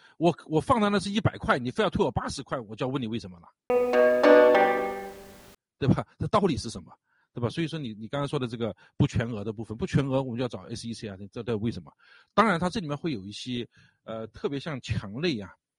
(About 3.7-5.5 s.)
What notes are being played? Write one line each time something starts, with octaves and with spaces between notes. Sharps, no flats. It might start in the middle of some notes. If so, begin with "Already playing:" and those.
Already playing: B3
B2
B2 D4
G3